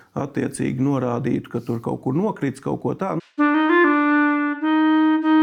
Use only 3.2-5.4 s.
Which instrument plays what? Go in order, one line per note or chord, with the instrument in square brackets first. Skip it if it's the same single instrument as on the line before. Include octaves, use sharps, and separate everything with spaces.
[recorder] D4
D#4
F4
D4
D#4
D#4